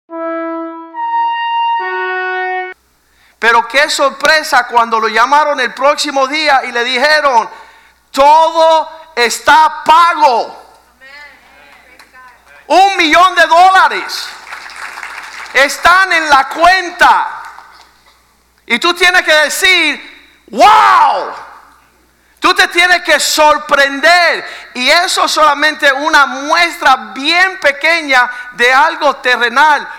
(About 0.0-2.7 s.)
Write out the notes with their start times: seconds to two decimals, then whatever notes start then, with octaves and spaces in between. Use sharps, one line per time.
0.12 E4
0.95 A#5
1.81 F#4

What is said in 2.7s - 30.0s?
Pero qué sorpresa cuando lo llamaron el próximo día y le dijeron, todo está pago. Un millón de dólares están en la cuenta. Y tú tienes que decir, wow. Tú te tienes que sorprender. Y eso es solamente una muestra bien pequeña de algo terrenal.